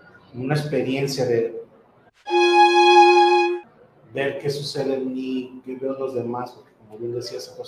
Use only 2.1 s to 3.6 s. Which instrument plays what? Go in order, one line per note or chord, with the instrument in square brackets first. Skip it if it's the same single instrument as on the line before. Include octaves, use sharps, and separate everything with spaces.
[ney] F4 [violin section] G#5